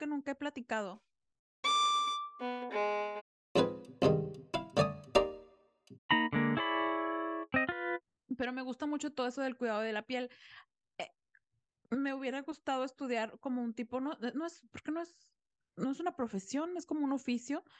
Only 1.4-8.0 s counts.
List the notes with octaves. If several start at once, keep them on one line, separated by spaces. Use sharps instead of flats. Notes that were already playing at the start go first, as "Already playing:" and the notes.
D6
B3
G#3
F2 G#2 C4 B4 G#5
C2 G2 D#3 G#3
E4 F5
D3 A3 D5 G#5 D#6
A#3 D#4 G4 D5 A#5 C6
A#3 D#4 A#5 B5
D3 G#3 A#3
E4 G#4 C#5 D5 B5
C4 D#5
F4 B4